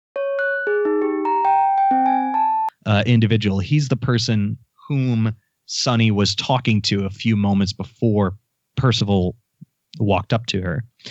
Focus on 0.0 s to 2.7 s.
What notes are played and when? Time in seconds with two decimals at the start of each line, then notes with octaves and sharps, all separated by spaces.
0.16 C#5
0.39 F#6
0.67 G#4
0.85 D#4
1.02 G4
1.25 A#5
1.45 G5
1.78 G5
1.91 C4
2.06 G#5
2.34 A5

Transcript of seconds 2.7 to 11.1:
Uh, individual. He's the person whom Sunny was talking to a few moments before Percival walked up to her.